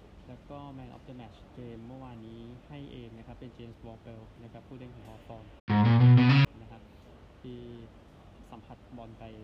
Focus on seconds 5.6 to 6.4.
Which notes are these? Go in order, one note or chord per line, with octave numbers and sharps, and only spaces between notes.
G#2
A#2
B2
B2
C#3